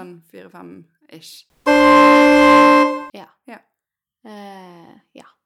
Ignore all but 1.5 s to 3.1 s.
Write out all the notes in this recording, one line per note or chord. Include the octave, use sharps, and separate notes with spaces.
D4 C5 C6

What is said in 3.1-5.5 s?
Ja. Ja. Eh, ja,